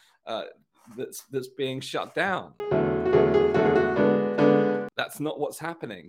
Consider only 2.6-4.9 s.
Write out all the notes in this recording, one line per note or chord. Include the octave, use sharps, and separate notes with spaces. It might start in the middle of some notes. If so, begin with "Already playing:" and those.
Already playing: G#4
E2 D3 F#3 A3
F#4
E2 D3 F#3 A3 G#4
G#4
E2 D3 F#3 A3 F#4
G#4
F#4
D3 G#3 B3 D4
D3 G#3 B3 D4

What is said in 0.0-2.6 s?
uh, that's that's being shut down.